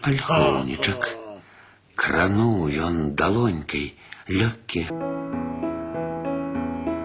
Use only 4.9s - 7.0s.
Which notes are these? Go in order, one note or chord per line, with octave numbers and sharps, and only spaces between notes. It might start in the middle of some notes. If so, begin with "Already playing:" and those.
Already playing: E3 E4
C#4
E2
E4
E3
C#4
E2
E4